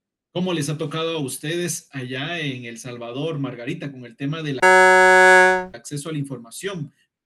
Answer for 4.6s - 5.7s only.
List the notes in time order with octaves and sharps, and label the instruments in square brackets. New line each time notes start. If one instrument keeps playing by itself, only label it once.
[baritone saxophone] F#3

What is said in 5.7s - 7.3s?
acceso a la información?